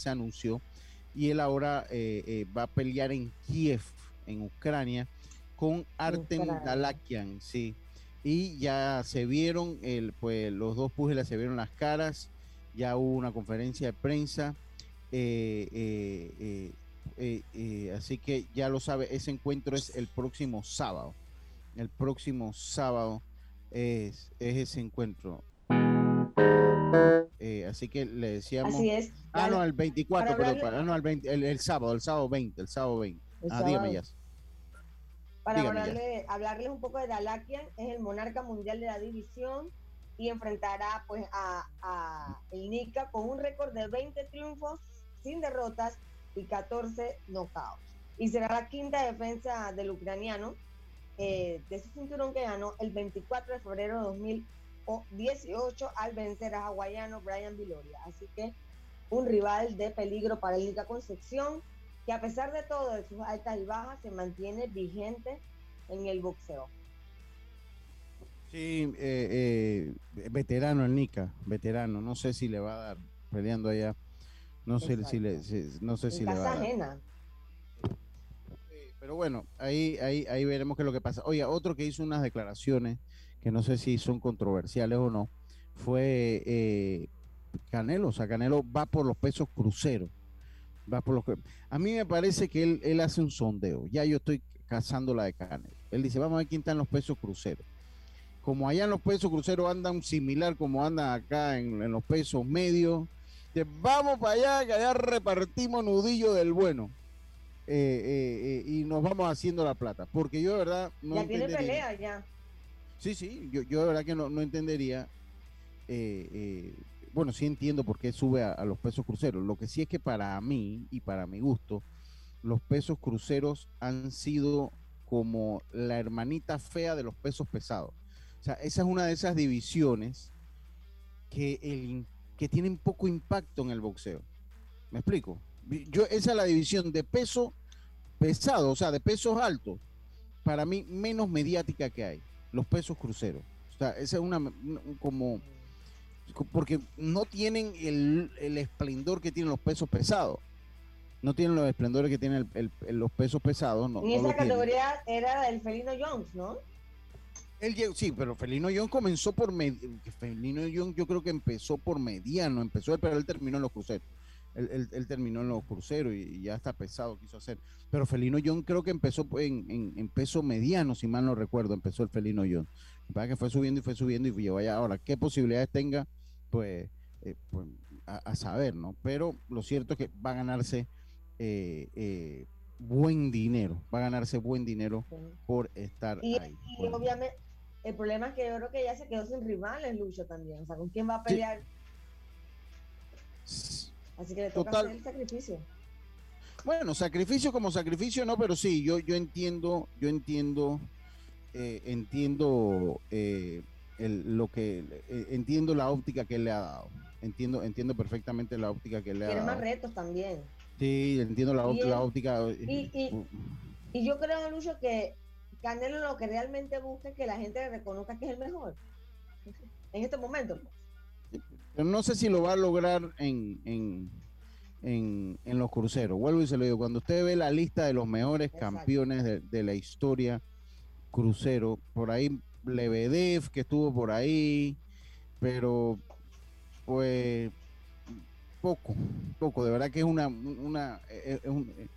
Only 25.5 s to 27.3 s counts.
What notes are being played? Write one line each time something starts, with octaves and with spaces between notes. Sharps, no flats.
B2 E3 G#3
D#2 G#2 G3 D#4
E3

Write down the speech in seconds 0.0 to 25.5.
se anunció y él ahora eh, va a pelear en Kiev, en Ucrania, con Artem Dalakian, sí. Y ya se vieron, el, pues los dos púgiles se vieron las caras, ya hubo una conferencia de prensa. Eh, eh, eh, así que ya lo sabe, ese encuentro es el próximo sábado. El próximo sábado es, ese encuentro.